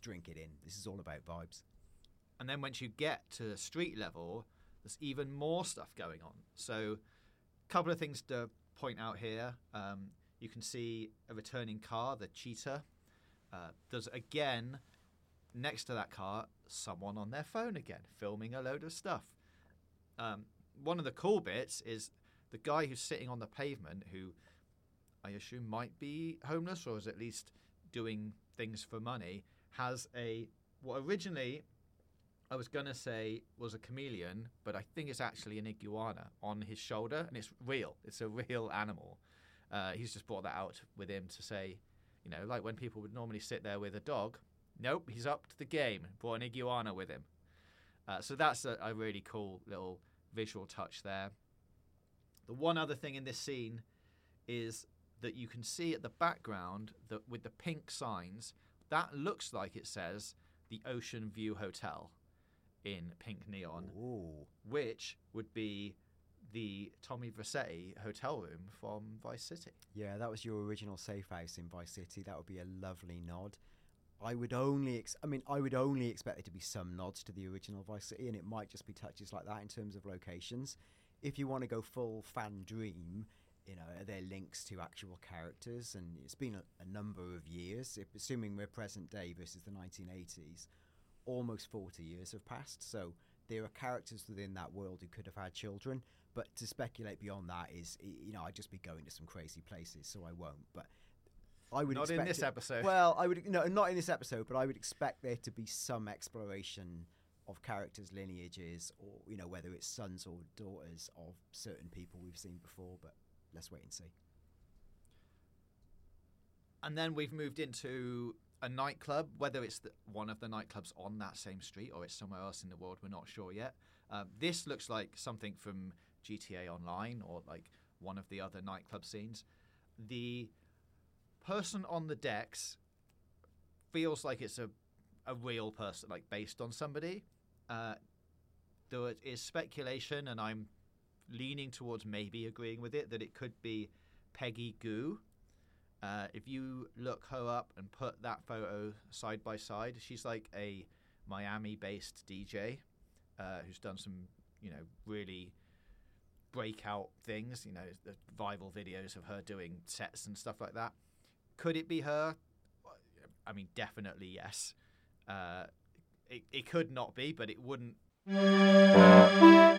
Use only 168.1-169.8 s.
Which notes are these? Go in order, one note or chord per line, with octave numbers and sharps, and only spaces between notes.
G3 D5 G#6
G2 F#3 G#3
E4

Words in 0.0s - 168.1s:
drink it in. This is all about vibes. And then once you get to street level, there's even more stuff going on. So, a couple of things to point out here. Um, you can see a returning car, the Cheetah. Uh, there's again, next to that car, someone on their phone again, filming a load of stuff. Um, one of the cool bits is the guy who's sitting on the pavement, who I assume might be homeless or is at least doing things for money, has a what originally I was gonna say was a chameleon, but I think it's actually an iguana on his shoulder, and it's real. It's a real animal. Uh, he's just brought that out with him to say, you know, like when people would normally sit there with a dog. Nope, he's up to the game. Brought an iguana with him. Uh, so that's a, a really cool little visual touch there. The one other thing in this scene is that you can see at the background that with the pink signs, that looks like it says the Ocean View Hotel in pink neon, Ooh. which would be the Tommy Vercetti hotel room from Vice City. Yeah, that was your original safe house in Vice City. That would be a lovely nod. I would only, ex- I mean, I would only expect there to be some nods to the original Vice City, and it might just be touches like that in terms of locations. if you want to go full fan dream, you know, are there links to actual characters? And it's been a, a number of years, if, assuming we're present day versus the 1980s, almost 40 years have passed. So there are characters within that world who could have had children. But to speculate beyond that is, you know, I'd just be going to some crazy places, so I won't. But I would Not in this it- episode. Well, I would no, not in this episode, but I would expect there to be some exploration of characters' lineages, or you know, whether it's sons or daughters of certain people we've seen before. But let's wait and see. And then we've moved into a nightclub, whether it's the, one of the nightclubs on that same street or it's somewhere else in the world, we're not sure yet. Uh, this looks like something from GTA Online or like one of the other nightclub scenes. The person on the decks feels like it's a, a real person, like based on somebody. Uh, there is speculation, and I'm leaning towards maybe agreeing with it, that it could be Peggy Gou. Uh, if you look her up and put that photo side by side, she's like a Miami-based DJ uh, who's done some, you know, really breakout things. You know, the viral videos of her doing sets and stuff like that. Could it be her? I mean, definitely yes. Uh, it, it could not be, but it wouldn't